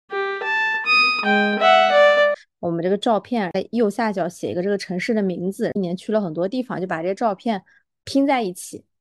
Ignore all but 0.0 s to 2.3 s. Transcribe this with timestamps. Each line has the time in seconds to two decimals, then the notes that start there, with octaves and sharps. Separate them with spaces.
0.11 G4
0.43 A5
0.86 D#6
1.23 G#3 G5
1.59 E5 F#5
1.91 D5